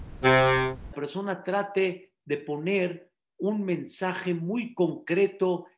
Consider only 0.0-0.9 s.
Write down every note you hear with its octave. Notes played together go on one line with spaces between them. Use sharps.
C3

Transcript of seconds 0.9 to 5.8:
persona trate de poner un mensaje muy concreto